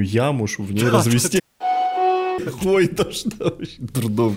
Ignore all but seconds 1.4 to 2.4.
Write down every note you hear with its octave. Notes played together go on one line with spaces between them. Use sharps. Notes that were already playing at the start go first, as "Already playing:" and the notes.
F#5
F#4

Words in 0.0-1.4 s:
яму чтобы в ней Да, развести